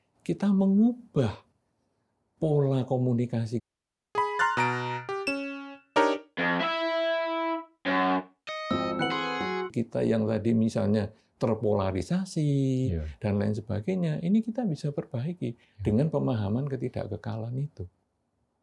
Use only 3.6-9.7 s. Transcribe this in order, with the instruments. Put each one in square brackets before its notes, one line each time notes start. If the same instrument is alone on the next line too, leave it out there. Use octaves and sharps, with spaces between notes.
[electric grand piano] G#4 B5
A#5 C6 F6 F#6 A6
B2 A#5 D7
G4
C#4 E7
D4 D#4 G4 A#4 C#5 A#5
[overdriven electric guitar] F2
E4 E5
F#2
[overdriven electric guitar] D#5 [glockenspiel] C#7
[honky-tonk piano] G#1 F2 F3 [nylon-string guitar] C4 A4 [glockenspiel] E6
[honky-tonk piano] E3 B4 F#5 [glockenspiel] F#6 C#7 F#7
[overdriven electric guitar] G#4 [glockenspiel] C6
[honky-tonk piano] F#3 [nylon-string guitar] F#4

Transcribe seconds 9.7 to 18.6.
kita yang tadi misalnya terpolarisasi Iya. dan lain sebagainya. Ini kita bisa perbaiki dengan pemahaman ketidakkekalan itu.